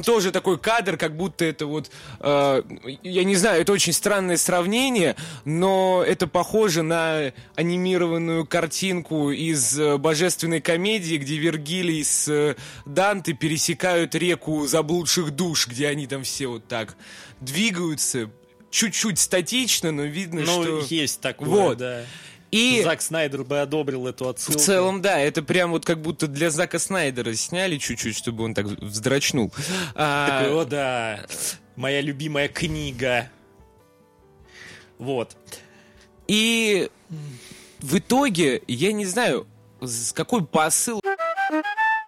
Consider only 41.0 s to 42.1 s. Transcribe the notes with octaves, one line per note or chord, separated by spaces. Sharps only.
G4
E5
G5
D#4
G#5
A5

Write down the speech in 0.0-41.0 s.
тоже такой кадр, как будто это вот, э, я не знаю, это очень странное сравнение, но это похоже на анимированную картинку из э, божественной комедии, где Вергилий с э, Данте пересекают реку заблудших душ, где они там все вот так двигаются, чуть-чуть статично, но видно, Ну, что... есть такое, Вот. да. И Зак Снайдер бы одобрил эту в отсылку. целом, да, это прям вот как будто для Зака Снайдера сняли чуть-чуть, чтобы он так вздрачнул. А, Такой, о да, моя любимая книга. Вот. И в итоге, я не знаю, какой посыл